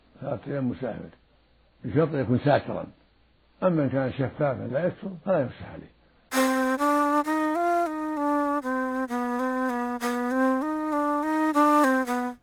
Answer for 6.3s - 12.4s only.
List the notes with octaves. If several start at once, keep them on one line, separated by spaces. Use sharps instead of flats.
C4
D4
D#4
F4
D#4
D4
C4
B3
C4
B3
B3
C4
D#4
D4
D#4
D4
C4
B3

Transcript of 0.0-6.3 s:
ثلاثة أيام مسافر. بشرط يكون ساترا أما إن كان شفافا لا يستر فلا يمسح عليه.